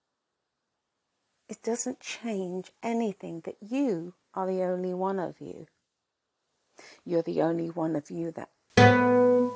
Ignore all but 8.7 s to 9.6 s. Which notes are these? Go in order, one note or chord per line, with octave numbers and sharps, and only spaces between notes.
B3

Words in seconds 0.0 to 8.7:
it doesn't change anything that you are the only one of you. You're the only one of you that